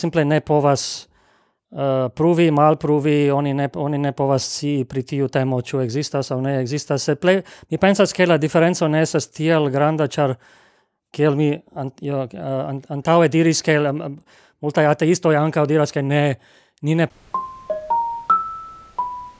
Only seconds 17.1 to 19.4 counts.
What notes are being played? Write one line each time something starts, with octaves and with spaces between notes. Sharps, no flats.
C6
D#5
A#5
E6
B5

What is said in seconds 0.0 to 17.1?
simple ne povas Uh, pruvi, mal pruvi, oni ne, oni ne povas si pri tiu temo, ĉu ekzistas aŭ ne ekzistas. Se ple, mi pensas, ke la diferenco ne estas tiel granda, ĉar kiel mi ant, jo, eh, an, antaŭe diris, ke um, multaj ateistoj ankaŭ diras, ke ne, ni ne